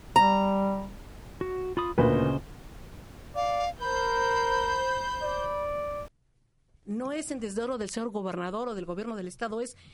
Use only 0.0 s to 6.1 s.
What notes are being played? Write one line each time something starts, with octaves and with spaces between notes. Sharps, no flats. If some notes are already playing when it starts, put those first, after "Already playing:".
G3 A#5
F#4
F4 B5 D#6
D2 A#2 C#3 B4 C5 D#5
D5 F5
A#4 C5 B5 G6
D5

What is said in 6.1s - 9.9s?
No es en desdoro del señor gobernador o del gobierno del Estado, es